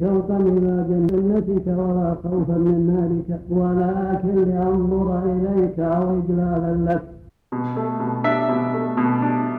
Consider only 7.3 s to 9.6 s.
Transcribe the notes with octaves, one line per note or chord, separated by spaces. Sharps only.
B2
A3
B2
D4 E5
B2
A3
B2
D4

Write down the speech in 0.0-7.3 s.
شوقا إلى جنتك ولا خوفا من نارك ولكن لأنظر إليك أو إجلالا لك